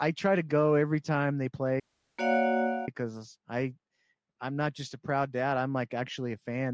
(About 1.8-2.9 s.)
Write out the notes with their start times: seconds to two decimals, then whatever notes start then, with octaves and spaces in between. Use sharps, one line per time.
2.19 A#3 F#4 C#5 D5 F5 F#5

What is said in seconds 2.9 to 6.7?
because I I'm not just a proud dad. I'm like actually a fan.